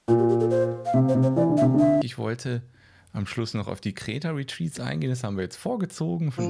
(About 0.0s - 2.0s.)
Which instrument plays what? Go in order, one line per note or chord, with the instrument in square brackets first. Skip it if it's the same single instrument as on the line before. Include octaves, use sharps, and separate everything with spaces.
[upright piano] A#2 [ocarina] F4
[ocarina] G4
G4
A4
C5
F5
[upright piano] C3 [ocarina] E5
[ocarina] C5
[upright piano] C3
[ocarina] C5
[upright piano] E3 [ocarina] D5
[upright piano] D3
[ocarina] E5
[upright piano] C3
D3
[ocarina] E5